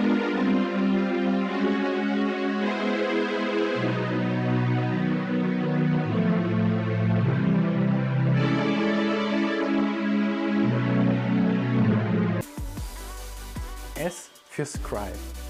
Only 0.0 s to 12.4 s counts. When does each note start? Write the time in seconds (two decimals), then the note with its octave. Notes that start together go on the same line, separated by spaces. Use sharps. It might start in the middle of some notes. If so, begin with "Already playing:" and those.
Already playing: G#3 B3 D4 F4 A#4
0.29 G3 C4 F4
1.45 G#3 C#4 F#4
2.59 G#3 B3 E4 G#4 C5
3.74 B2 F#3 B3 D#4
4.89 D#3 F#3 B3
6.03 A2 F3 A3
7.18 C3 E3 G3
8.32 G#3 C#4 E4 A4 D5
9.47 G#3 C#4 E4
10.61 B2 F#3 A3 C#4
11.76 A2 F3 G#3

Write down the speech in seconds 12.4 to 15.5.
S für Scribe,